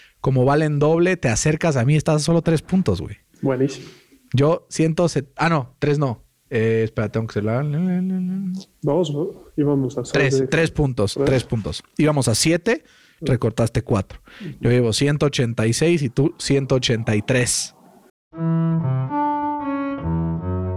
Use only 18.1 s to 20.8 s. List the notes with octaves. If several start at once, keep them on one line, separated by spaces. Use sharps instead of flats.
E3
C3
D4
C#4
E2
F#2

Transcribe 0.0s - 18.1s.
Como valen doble, te acercas a mí. Estás a solo 3 puntos, güey. Buenísimo. Yo 170... Ah, no, 3 no. Eh, espera, tengo que ser la... Dos, ¿no? Íbamos a Tres, de- tres puntos, Tres. tres puntos. Íbamos a siete, recortaste cuatro. Yo llevo 186 y tú 183.